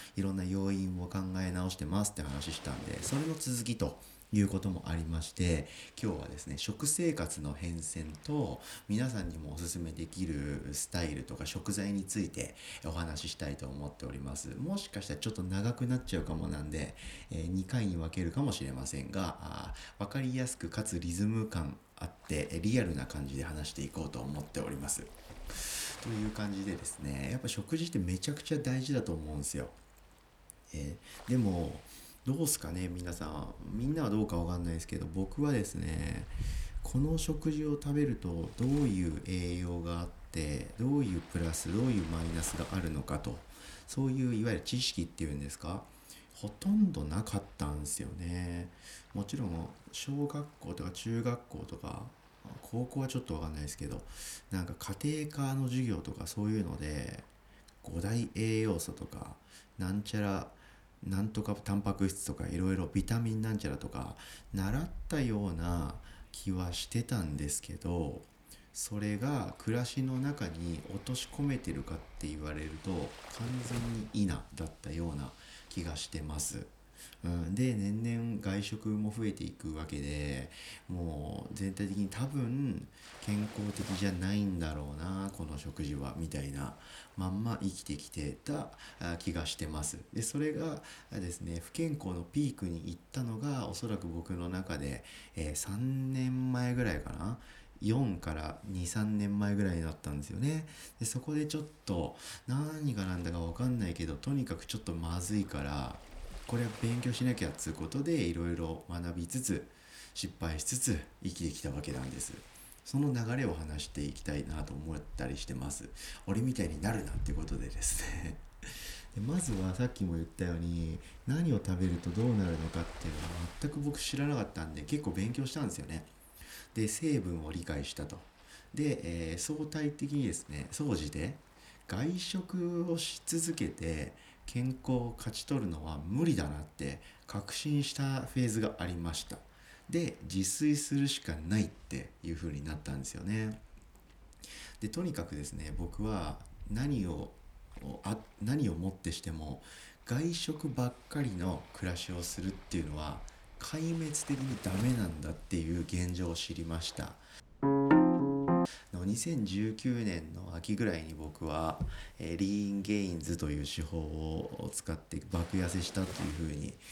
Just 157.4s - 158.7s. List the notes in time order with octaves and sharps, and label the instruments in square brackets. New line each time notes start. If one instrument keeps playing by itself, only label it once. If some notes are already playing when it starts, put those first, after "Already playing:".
[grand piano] C#3
[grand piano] F3 C4 [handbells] D#4
[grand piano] C#3
F3 C4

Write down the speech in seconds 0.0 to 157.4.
いろんな要因を考え直してますって話したんでそれの続きということもありまして今日はですね食生活の変遷と皆さんにもおすすめできるスタイルとか食材についてお話ししたいと思っております。もしかしたらちょっと長くなっちゃうかもなんで、え、2回に分けるかもしれませんが分かりやすくかつリズム感あってリアルな感じで話していこうと思っております。という感じでですねやっぱ食事ってめちゃくちゃ大事だと思うんですよ、えー、でもどうすかね皆さん。みんなはどうかわかんないですけど僕はですねこの食事を食べるとどういう栄養があってどういうプラスどういうマイナスがあるのかとそういういわゆる知識っていうんですかほとんどなかったんですよね。もちろん小学校とか中学校とか高校はちょっとわかんないですけどなんか家庭科の授業とかそういうので 5大栄養素とか なんちゃらなんとかタンパク質とかいろいろビタミンなんちゃらとか習ったような気はしてたんですけどそれが暮らしの中に落とし込めてるかって言われると完全に否だったような気がしてます。うん、で年々外食も増えていくわけでもう全体的に多分健康的じゃないんだろうなこの食事はみたいなまんま生きてきてた気がしてます。でそれがですね不健康のピークに行ったのがおそらく僕の中で、えー、3年前ぐらいかな。4から23年前ぐらいだったんですよね。でそこでちょっと何が何だか分かんないけどとにかくちょっとまずいからこれ勉強しなきゃっつうことでいろいろ学びつつ失敗しつつ生きてきたわけなんです。その流れを話していきたいなと思ったりしてます。俺みたいになるなってことでですね。でまずはさっきも言ったように何を食べるとどうなるのかっていうのは全く僕知らなかったんで結構勉強したんですよね。で成分を理解したと。で、えー、相対的にですね総じて外食をし続けて健康を勝ち取るのは無理だなって確信したフェーズがありました。で自炊するしかないっていう風になったんですよね。でとにかくですね僕は何をあ何をもってしても外食ばっかりの暮らしをするっていうのは壊滅的にダメなんだっていう現状を知りました